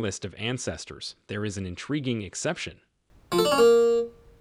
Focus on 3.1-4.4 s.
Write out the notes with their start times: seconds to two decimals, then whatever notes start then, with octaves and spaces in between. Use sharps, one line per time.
3.32 F3
3.39 A4
3.45 D4
3.52 C#4
3.58 A#3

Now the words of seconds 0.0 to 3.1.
list of ancestors, there is an intriguing exception